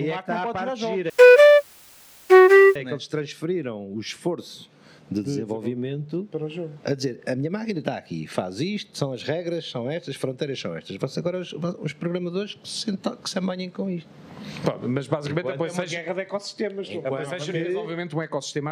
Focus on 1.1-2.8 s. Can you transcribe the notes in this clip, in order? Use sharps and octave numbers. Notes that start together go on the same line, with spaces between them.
B4
D5
F#4
G4